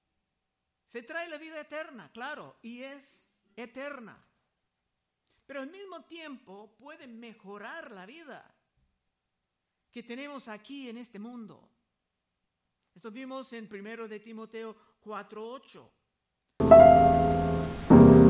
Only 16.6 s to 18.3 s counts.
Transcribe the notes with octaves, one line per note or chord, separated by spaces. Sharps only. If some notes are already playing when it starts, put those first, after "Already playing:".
Already playing: E1 E2 C3 E3 A3
E5
F5
E2 C3 G3 A#3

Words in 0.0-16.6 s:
se trae la vida eterna, claro, y es eterna. Pero al mismo tiempo puede mejorar la vida que tenemos aquí en este mundo. Esto vimos en 1 de Timoteo 4:8.